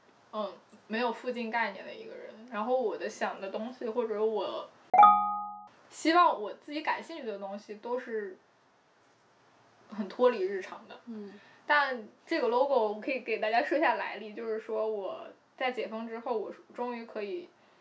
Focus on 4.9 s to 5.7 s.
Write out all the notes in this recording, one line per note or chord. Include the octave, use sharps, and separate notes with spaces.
F#5 G#5 D#6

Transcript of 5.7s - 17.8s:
希望我自己感兴趣的东西都是很脱离日常的。嗯。但这个 logo 我可以给大家说一下来历，就是说我 在解封之后，我终于可以